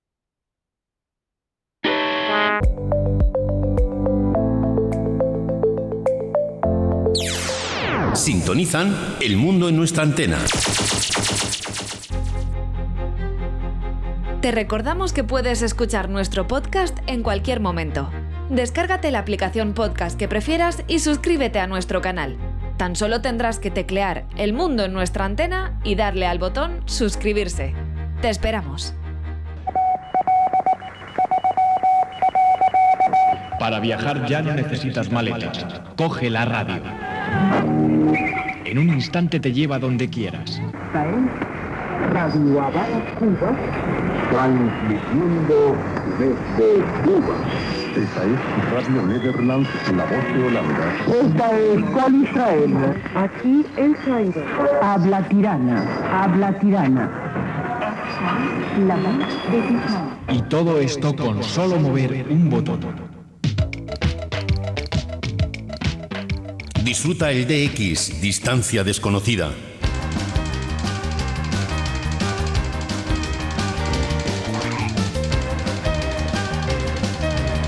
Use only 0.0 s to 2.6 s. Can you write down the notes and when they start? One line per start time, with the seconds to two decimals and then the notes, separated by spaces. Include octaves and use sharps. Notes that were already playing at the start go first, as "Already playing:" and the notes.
1.85 A3 C4 D#4 G4 B4 C#5 A5
2.28 G#3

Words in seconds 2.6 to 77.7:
Sintonizan El Mundo en nuestra antena. Te recordamos que puedes escuchar nuestro podcast en cualquier momento. Descárgate la aplicación podcast que prefieras y suscríbete a nuestro canal. Tan solo tendrás que teclear El Mundo en nuestra antena y darle al botón suscribirse. Te esperamos. Para viajar ya no necesitas maletas. Coge la radio. En un instante te lleva donde quieras. Radio Habana, Cuba, transmitiendo desde Cuba. Esta es Radio Nederland, la voz de Holanda. Esta es Col Israel. Aquí El Cairo. Habla tirana, habla tirana. La voz de Israel. Y todo esto con solo mover un botón. Disfruta el DX, distancia desconocida.